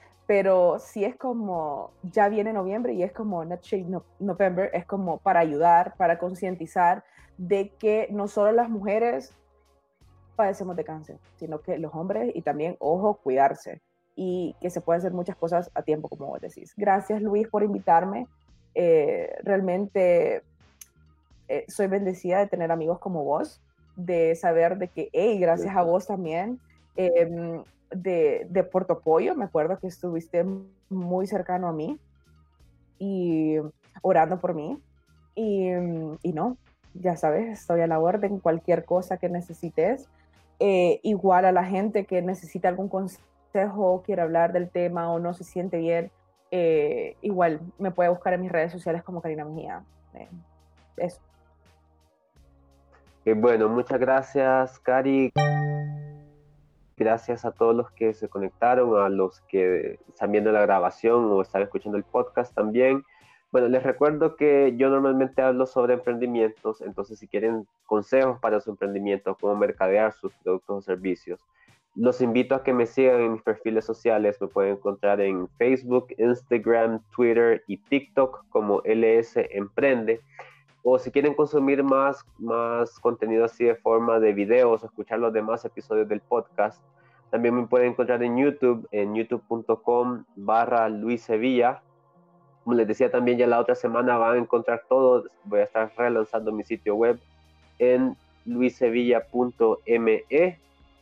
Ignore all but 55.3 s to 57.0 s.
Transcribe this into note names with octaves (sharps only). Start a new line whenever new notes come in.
D3 G5 A#6